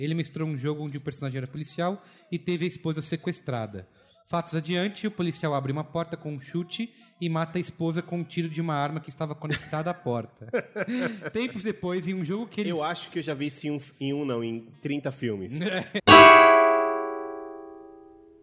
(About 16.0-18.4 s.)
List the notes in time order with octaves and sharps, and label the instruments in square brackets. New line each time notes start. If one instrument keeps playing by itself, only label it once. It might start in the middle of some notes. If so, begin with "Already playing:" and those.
[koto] E4 G4 G#4 C#5 F#5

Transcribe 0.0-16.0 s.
Ele mestrou um jogo onde o personagem era policial e teve a esposa sequestrada. Fatos adiante, o policial abre uma porta com um chute e mata a esposa com um tiro de uma arma que estava conectada à porta. Tempos depois, em um jogo que ele Eu acho que eu já vi isso em um, em um não, em 30 filmes.